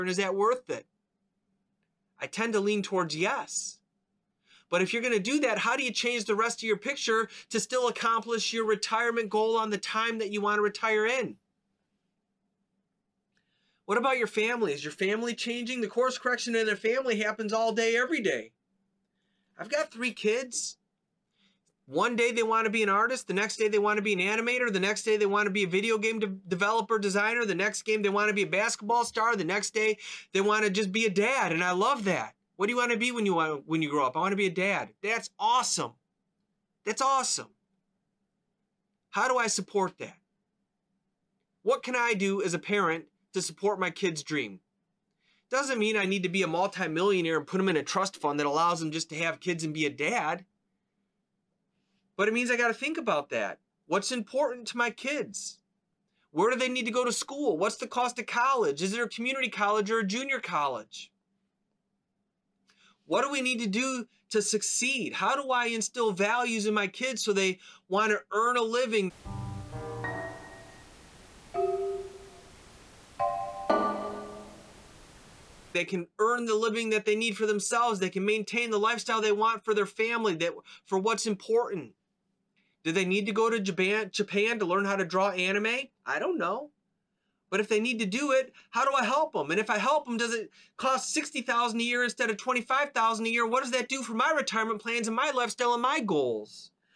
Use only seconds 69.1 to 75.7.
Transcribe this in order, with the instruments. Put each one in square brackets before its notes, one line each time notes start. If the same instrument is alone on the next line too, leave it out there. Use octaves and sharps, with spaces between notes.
[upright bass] B1 G2 [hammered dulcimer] G3 D4
[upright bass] A#2 F3 [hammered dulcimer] D#3 G3
[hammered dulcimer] F#3 D4 E4 [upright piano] A#6
[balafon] F#4 G4 F5
D5 F5 G5 C6
[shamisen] G#3 E4 D5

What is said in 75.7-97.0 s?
They can earn the living that they need for themselves. They can maintain the lifestyle they want for their family, that for what's important. Do they need to go to Japan, Japan to learn how to draw anime? I don't know. But if they need to do it, how do I help them? And if I help them, does it cost 60,000 a year instead of 25,000 a year? What does that do for my retirement plans and my lifestyle and my goals?